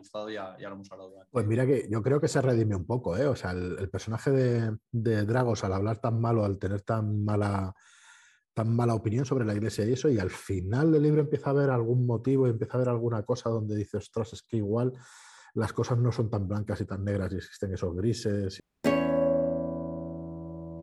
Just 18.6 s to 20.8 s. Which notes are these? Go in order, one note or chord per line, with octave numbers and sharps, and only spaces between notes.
E2 C#4 C#5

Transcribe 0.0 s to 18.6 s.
gustado ya, ya lo hemos hablado. Pues mira que yo creo que se redime un poco, ¿eh? O sea, el, personaje de, de Dragos al hablar tan malo, al tener tan mala, tan mala opinión sobre la iglesia y eso, y al final del libro empieza a haber algún motivo, empieza a haber alguna cosa donde dice, ostras, es que igual las cosas no son tan blancas y tan negras y existen esos grises